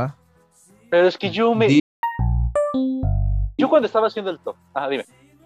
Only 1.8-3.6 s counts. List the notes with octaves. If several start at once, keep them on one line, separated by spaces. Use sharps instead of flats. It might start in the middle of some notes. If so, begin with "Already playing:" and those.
A#5
A#1
D5
C4
G1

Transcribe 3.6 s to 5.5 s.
Yo cuando estaba haciendo el top. Ah, dime.